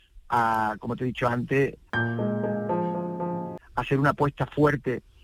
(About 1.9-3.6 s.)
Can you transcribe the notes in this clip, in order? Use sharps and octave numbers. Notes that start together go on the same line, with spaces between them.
A#2 G6
G#3
G#3
F3
F3
F3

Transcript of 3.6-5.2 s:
hacer una apuesta fuerte